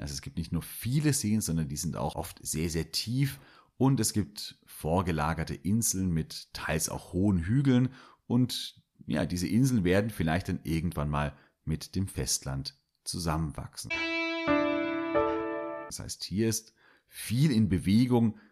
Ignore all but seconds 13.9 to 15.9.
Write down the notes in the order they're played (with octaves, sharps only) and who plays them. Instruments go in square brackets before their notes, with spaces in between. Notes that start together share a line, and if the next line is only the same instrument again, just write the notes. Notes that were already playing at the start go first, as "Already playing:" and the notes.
Already playing: [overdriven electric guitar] E4
[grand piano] D4
A4 D5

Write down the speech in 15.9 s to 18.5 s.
Das heißt, hier ist viel in Bewegung.